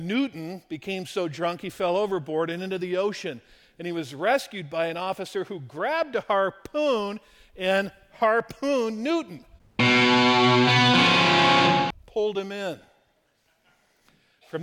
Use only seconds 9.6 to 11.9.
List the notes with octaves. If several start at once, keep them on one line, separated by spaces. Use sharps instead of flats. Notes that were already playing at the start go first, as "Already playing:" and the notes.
B2
B3
F3 C#4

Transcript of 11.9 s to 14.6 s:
pulled him in. From